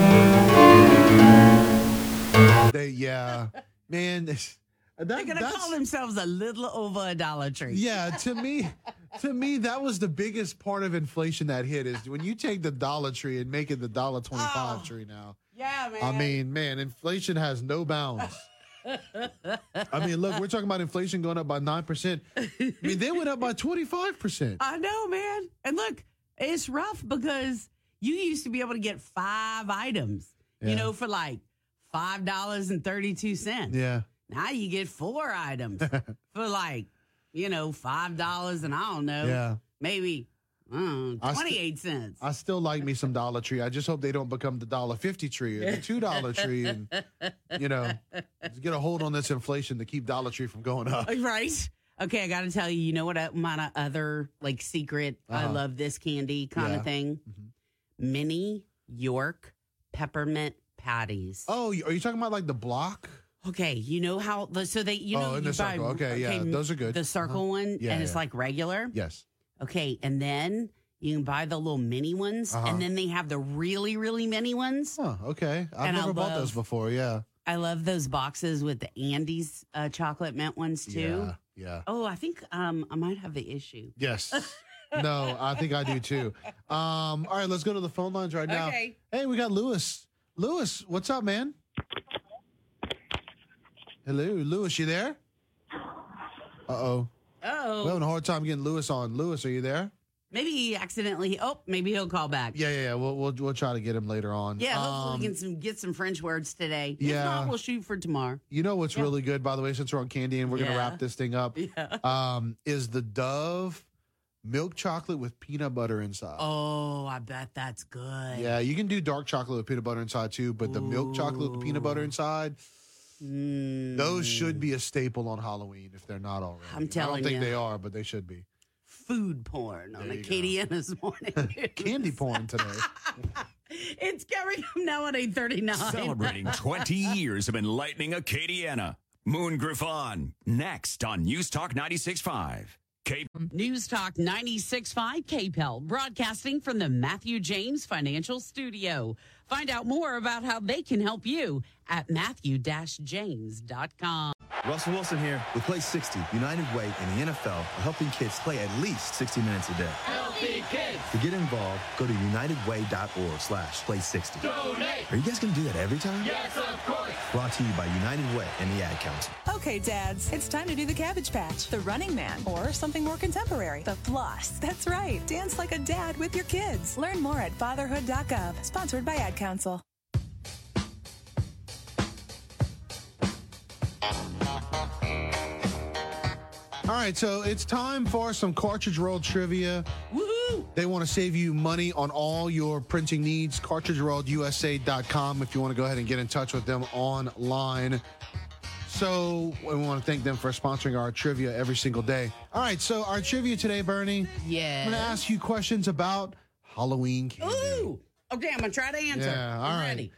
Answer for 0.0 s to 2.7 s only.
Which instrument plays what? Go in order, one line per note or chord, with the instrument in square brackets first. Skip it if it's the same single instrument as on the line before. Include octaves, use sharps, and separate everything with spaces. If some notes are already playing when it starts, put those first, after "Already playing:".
Already playing: [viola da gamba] E3 G3
[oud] A2
A#2
C#3
[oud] D3 [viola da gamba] D4 F4
[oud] A2
A#2
[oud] C#3 [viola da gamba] C#4 E4
[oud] A2
[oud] A#2 [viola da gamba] A3 C#4
[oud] A2
A#2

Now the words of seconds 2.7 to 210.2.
They, yeah, man. This, that, They're gonna call themselves a little over a Dollar Tree. Yeah, to me, to me, that was the biggest part of inflation that hit is when you take the Dollar Tree and make it the dollar twenty-five Oh. tree now. Yeah, man. I mean, man, inflation has no bounds. I mean, look, we're talking about inflation going up by nine percent. I mean, they went up by twenty-five percent. I know, man. And look, it's rough because you used to be able to get five items, you know, for like five dollars and thirty-two cents. Yeah. Now you get four items for like, you know, five dollars and I don't know, Yeah. maybe I don't I st- cents. I still like me some Dollar Tree. I just hope they don't become the dollar fifty tree or the two dollar tree, and you know, just get a hold on this inflation to keep Dollar Tree from going up. Right. Okay, I got to tell you, you know what? uh, My other like secret, I Uh-huh. love this candy kind Yeah. of thing. Mini York peppermint patties. Oh, are you talking about like the block? Okay, you know how the so they you Oh, know in you the circle. Okay, yeah, those are good. The circle Uh-huh. one, Yeah, and it's like regular. Yes. Okay, and then you can buy the little mini ones, Uh-huh. and then they have the really really mini ones. Oh, okay. I've And I never bought love- those before. Yeah. I love those boxes with the Andes uh, chocolate mint ones too. Yeah. Yeah. Oh, I think um I might have the issue. Yes. no, I think I do too. Um, all right, let's go to the phone lines right now. Okay. Hey, we got Lewis. Lewis, what's up, man? Hello, Lewis, you there? Uh oh. Oh, We're having a hard time getting Lewis on. Lewis, are you there? maybe he accidentally. Oh, maybe he'll call back. Yeah, yeah, yeah. We'll we'll, we'll try to get him later on. Yeah, hopefully Um, we can some, get some French words today. If yeah. not, we'll shoot for tomorrow. You know what's really good, by the way, since we're on candy and we're gonna wrap this thing up. Yeah. Um, is the Dove milk chocolate with peanut butter inside. Oh, I bet that's good. Yeah, you can do dark chocolate with peanut butter inside too, but the milk chocolate with peanut butter inside, Mm. those should be a staple on Halloween if they're not already. I'm telling you. I don't think ya. they are, but they should be. Food porn on There you Acadiana this morning. Candy porn today. it's coming up now at 839. Celebrating 20 years of enlightening Acadiana. Moon Griffon, next on News Talk 96.5. K News Talk 96.5 KPEL, broadcasting from the Matthew James Financial Studio. Find out more about how they can help you at matthew-james.com. Russell Wilson here with Play 60, United Way and the NFL, are helping kids play at least 60 minutes a day. Healthy kids. To get involved, go to unitedway.org slash play 60. Donate. Are you guys going to do that every time? Yes, of course. Brought to you by United Way and the Ad Council. Okay, dads, it's time to do the Cabbage Patch, the Running Man, or something more contemporary, the Floss. That's right. Dance like a dad with your kids. Learn more at fatherhood.gov. Sponsored by Ad Council. All right, so it's time for some Cartridge World trivia. Woohoo! They want to save you money on all your printing needs. CartridgeWorldUSA.com if you want to go ahead and get in touch with them online. So we want to thank them for sponsoring our trivia every single day. All right, so our trivia today, Bernie. Yeah. I'm going to ask you questions about Halloween candy. Ooh! Okay, I'm going to try to answer. Yeah, all I'm right. ready.